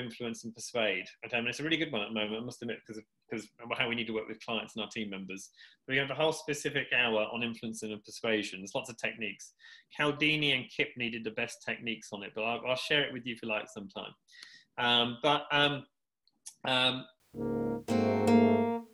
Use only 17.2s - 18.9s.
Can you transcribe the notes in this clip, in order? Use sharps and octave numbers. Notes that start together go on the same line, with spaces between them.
C#2 G#2 A#3
G#2 A3 A#3 C4 F#4
A#3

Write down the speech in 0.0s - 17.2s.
influence and persuade. And it's a really good one at the moment, I must admit, because because how we need to work with clients and our team members. We have a whole specific hour on influencing and persuasion. There's lots of techniques. Cialdini and Kipp needed the best techniques on it, but I'll, I'll share it with you if you like sometime. Um, but um, um,